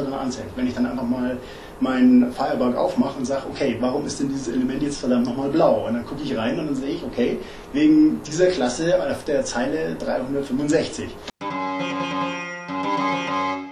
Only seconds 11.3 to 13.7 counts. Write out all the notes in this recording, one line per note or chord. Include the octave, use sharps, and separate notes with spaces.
G2
F#2
F3
F#2
F3
F#2
F3
F#2
G2
F#2
F3
F#2